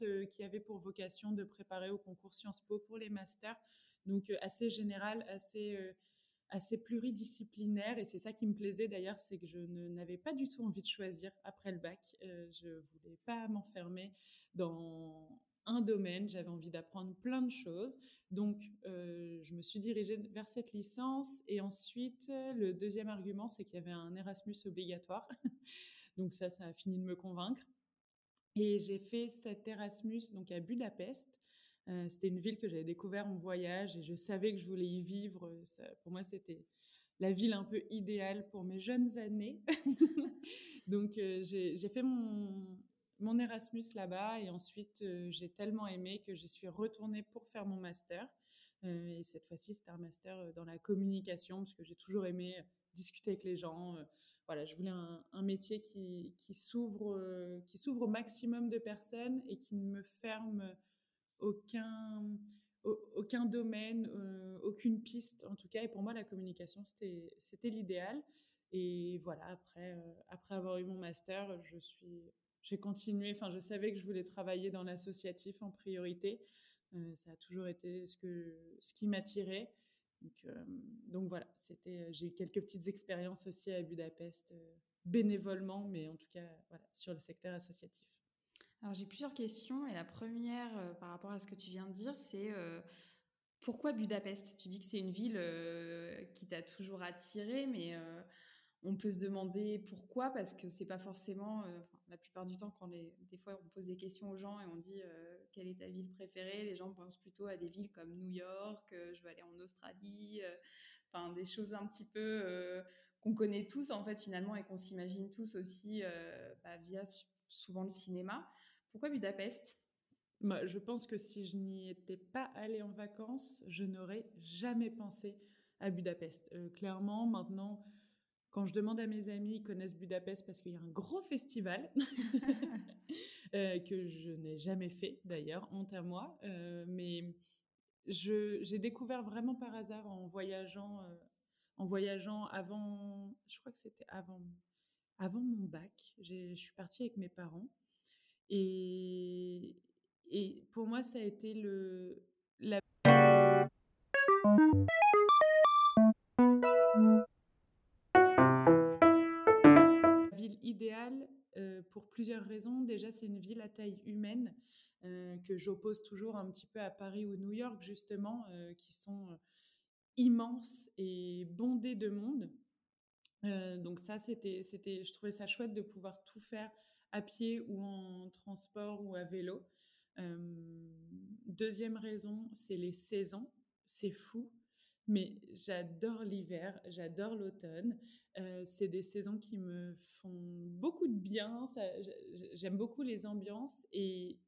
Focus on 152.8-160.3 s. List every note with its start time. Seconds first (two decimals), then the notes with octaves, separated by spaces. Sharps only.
153.05 C#3 G3 A#3 F#4
154.14 C#5
154.28 G4
154.44 G#3
154.58 D#4
154.73 G2
154.88 E5
155.02 G#5
155.14 G#4
155.29 D6
155.41 D#5
155.65 D6
155.97 A3
156.39 B3
156.63 B4 E5 E6
156.94 A3
158.15 F#4
158.38 C3
158.67 E3
159.02 E4
159.47 A4
159.64 D3
159.76 E4
160.04 E4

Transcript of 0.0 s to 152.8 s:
euh, qui avait pour vocation de préparer au concours Sciences Po pour les masters. Donc euh, assez général, assez, assez pluridisciplinaire. Et c'est ça qui me plaisait d'ailleurs, c'est que je n'avais pas du tout envie de choisir après le bac. je voulais pas m'enfermer dans un domaine, j'avais envie d'apprendre plein de choses. Donc, euh, je me suis dirigée vers cette licence. Et ensuite, le deuxième argument, c'est qu'il y avait un Erasmus obligatoire. donc ça, ça a fini de me convaincre. Et j'ai fait cet Erasmus donc à Budapest. Euh, c'était une ville que j'avais découvert en voyage et je savais que je voulais y vivre. pour moi, c'était la ville un peu idéale pour mes jeunes années. donc, euh, j'ai fait mon, Erasmus là-bas et ensuite euh, j'ai tellement aimé que je suis retournée pour faire mon master. Et cette fois-ci, c'était un master dans la communication parce que j'ai toujours aimé discuter avec les gens. voilà, je voulais un, métier qui, qui s'ouvre au maximum de personnes et qui ne me ferme aucun domaine, aucune piste en tout cas. Et pour moi, la communication, c'était l'idéal. Et voilà, après, après avoir eu mon master, j'ai continué. Enfin, je savais que je voulais travailler dans l'associatif en priorité. Euh, ça a toujours été ce, qui m'attirait. Donc, euh, donc voilà, euh, j'ai eu quelques petites expériences aussi à Budapest, bénévolement, mais en tout cas sur le secteur associatif. Alors j'ai plusieurs questions et la première par rapport à ce que tu viens de dire, c'est pourquoi Budapest? Tu dis que c'est une ville qui t'a toujours attiré, mais on peut se demander pourquoi, parce que c'est pas forcément, euh, la plupart du temps, quand des fois on pose des questions aux gens et on dit euh, quelle est ta ville préférée, les gens pensent plutôt à des villes comme New York, euh, je veux aller en Australie, enfin des choses un petit peu qu'on connaît tous en fait finalement et qu'on s'imagine tous aussi bah, via souvent le cinéma. Pourquoi Budapest? Bah, Je pense que si je n'y étais pas allée en vacances, je n'aurais jamais pensé à Budapest. clairement, maintenant quand je demande à mes amis, ils connaissent Budapest parce qu'il y a un gros festival euh, que je n'ai jamais fait d'ailleurs, honte à moi. Euh, mais j'ai découvert vraiment par hasard en voyageant, euh, en voyageant avant, je crois que c'était avant, avant mon bac. Je suis partie avec mes parents et, pour moi ça a été la